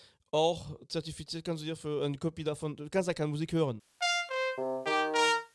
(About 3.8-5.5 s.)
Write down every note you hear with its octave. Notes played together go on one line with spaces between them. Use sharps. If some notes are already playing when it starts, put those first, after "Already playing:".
F5
C5
C3
D#3 G4
A#4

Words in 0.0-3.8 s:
auch zertifiziert, kannst du dir für eine Kopie davon, du kannst ja keine Musik hören,